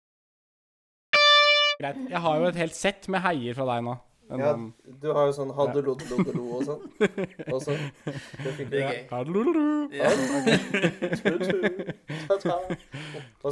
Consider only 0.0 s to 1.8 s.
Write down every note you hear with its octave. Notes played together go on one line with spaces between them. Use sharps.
D5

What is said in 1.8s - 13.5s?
greit. Jeg har jo et helt sett med heier fra deg nå. En Ja, sånn- du har jo sånn haddeloddelodelo og sånn. Det fikk Det vi. er gøy. Ja. Hva